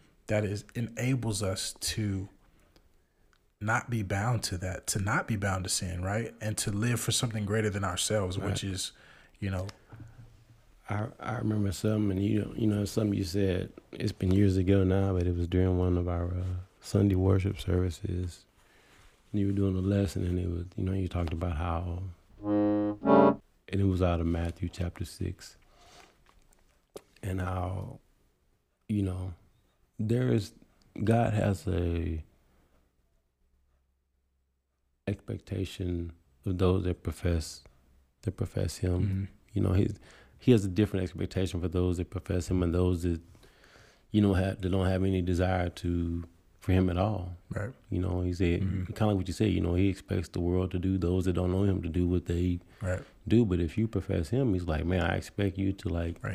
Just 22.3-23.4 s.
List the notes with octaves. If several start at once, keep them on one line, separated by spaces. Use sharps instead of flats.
G#2
G2 C#3 G3 A3 C#4